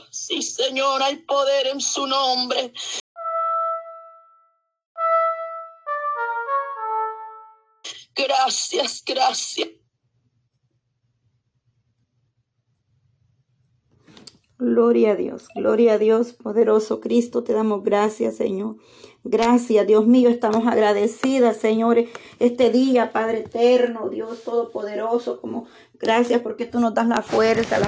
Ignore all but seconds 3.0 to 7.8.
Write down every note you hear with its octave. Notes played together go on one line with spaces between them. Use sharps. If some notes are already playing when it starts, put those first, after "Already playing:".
E5
E5
D5
A#4
C#5
A4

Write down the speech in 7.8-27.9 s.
Gracias, gracias. Gloria a Dios, gloria a Dios, poderoso Cristo, te damos gracias, Señor. Gracias, Dios mío, estamos agradecidas, Señor, este día, Padre eterno, Dios todopoderoso, como gracias porque tú nos das la fuerza, la